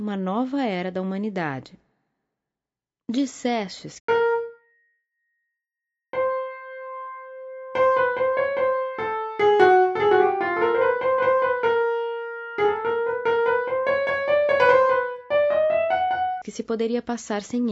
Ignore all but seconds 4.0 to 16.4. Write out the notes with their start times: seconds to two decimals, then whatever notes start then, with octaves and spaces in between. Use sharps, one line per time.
4.08 A#4
6.13 C5
7.75 C5
7.97 B4
8.17 C5
8.37 C#5
8.57 C5
8.98 A4
9.39 G#4
9.60 F#4
9.95 A4
10.00 G#4
10.11 F#4
10.20 G4
10.41 F4
10.56 A4
10.61 A#4
10.74 C5
10.81 B4
11.01 C5
11.18 B4
11.22 C5
11.42 B4
11.63 A#4
12.58 G#4
12.64 A4
12.85 A#4
13.06 B4
13.25 A#4
13.46 B4
13.67 C5
13.87 C#5
14.07 C#5
14.28 D5
14.49 C#5
14.60 B4
14.69 C5
14.89 B4
15.30 D5
15.50 D#5
15.70 E5
15.90 F#5
16.11 F#5